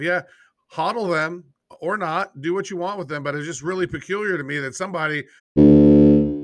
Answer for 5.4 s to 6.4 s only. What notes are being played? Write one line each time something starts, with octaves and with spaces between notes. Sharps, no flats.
D2